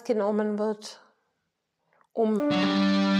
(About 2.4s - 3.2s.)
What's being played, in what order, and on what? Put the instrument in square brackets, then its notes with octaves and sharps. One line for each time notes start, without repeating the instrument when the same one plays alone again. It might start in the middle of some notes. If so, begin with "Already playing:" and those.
Already playing: [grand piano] D4
[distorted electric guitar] F#3
G3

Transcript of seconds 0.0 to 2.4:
genommen wird, um